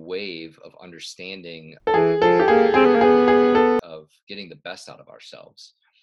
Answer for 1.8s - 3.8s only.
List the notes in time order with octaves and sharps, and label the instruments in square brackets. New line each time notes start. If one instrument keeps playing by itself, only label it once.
[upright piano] A4
[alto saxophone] E3 [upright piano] G#4
[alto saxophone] F3 [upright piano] A4
[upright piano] G4
[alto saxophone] A#3 [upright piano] G#4
[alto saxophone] C4 [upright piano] G#4
[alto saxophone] B3
A#3
[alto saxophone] B3 [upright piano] G#4
[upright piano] G#4
A4